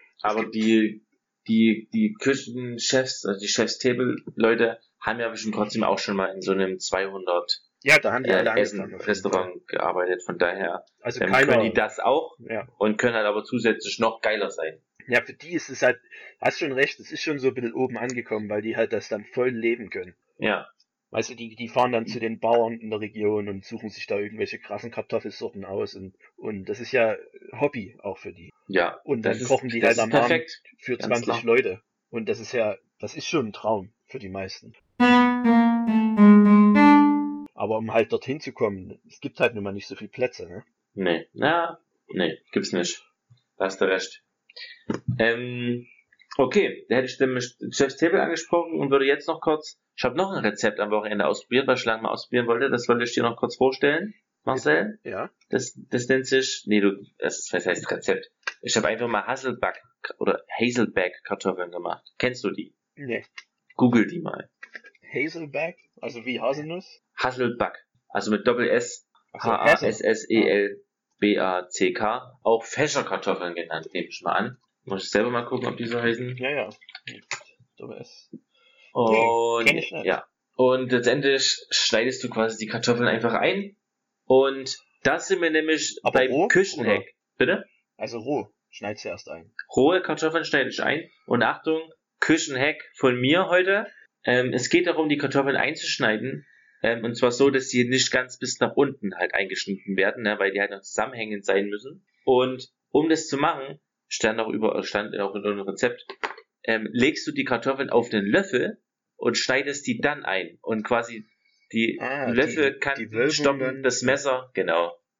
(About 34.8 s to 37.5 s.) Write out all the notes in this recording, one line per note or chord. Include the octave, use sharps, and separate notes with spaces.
B3
A#3
A3
G#3
G#3
D4